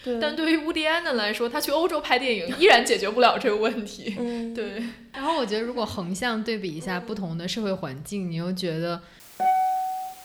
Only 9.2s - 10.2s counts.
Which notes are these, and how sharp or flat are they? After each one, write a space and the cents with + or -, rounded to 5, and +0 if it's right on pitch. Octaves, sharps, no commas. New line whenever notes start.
F#5 +25